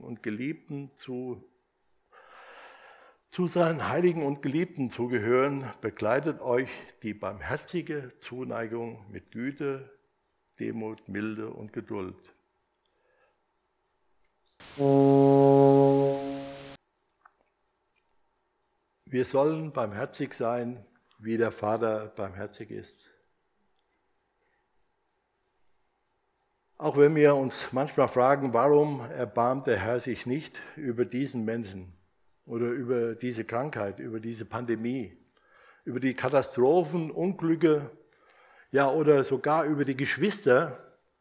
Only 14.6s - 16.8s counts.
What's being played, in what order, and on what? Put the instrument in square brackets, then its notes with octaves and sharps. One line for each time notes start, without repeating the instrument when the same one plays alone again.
[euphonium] C#3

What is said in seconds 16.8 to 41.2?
Wir sollen barmherzig sein, wie der Vater barmherzig ist. Auch wenn wir uns manchmal fragen, warum erbarmt der Herr sich nicht über diesen Menschen oder über diese Krankheit, über diese Pandemie, über die Katastrophen, Unglücke, ja, oder sogar über die Geschwister,